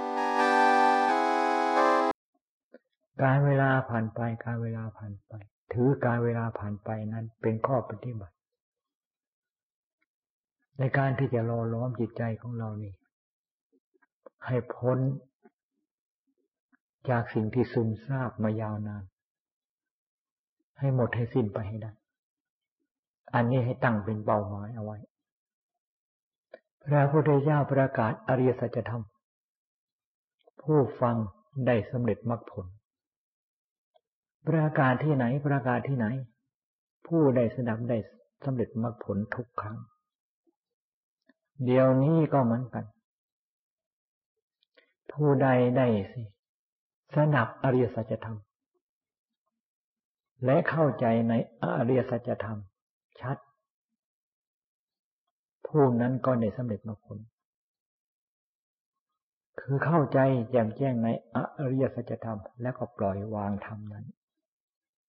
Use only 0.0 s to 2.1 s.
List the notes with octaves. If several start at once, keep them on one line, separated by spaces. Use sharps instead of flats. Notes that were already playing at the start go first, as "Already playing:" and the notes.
Already playing: B3 D4 G4
G#5 A#5
G5 A5
C4 E4 G#4 F#5 G#5
C5 D5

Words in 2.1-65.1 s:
การเวลาผ่านไป การเวลาผ่านไปถือการเวลาผ่านไปนั้นเป็นข้อปฏิบัติในการที่จะรอล้อมจิตใจของเรานี่ให้พ้นจากสิ่งที่ซึมซาบมายาวนานให้หมดให้สิ้นไปให้ได้อันนี้ให้ตั้งเป็นเป้าหมายเอาไว้พระพุทธเจ้าประกาศอริยสัจธรรมผู้ฟังได้สำเร็จมรรคผลประกาศที่ไหนประกาศที่ไหนผู้ได้สดับได้สำเร็จมรรคผลทุกครั้งเดี๋ยวนี้ก็เหมือนกันผู้ใดได้สิสนับอริยสัจธรรมและเข้าใจในอริยสัจธรรมชัดผู้นั้นก็ได้สำเร็จมรรคผลคือเข้าใจแจ่มแจ้งในอริยสัจธรรม แล้วก็ปล่อยวางธรรมนั้น